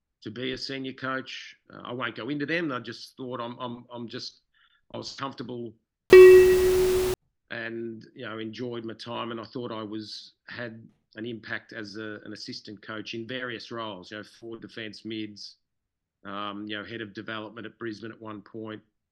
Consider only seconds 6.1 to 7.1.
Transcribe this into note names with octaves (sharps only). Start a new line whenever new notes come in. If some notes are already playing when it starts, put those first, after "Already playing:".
F#4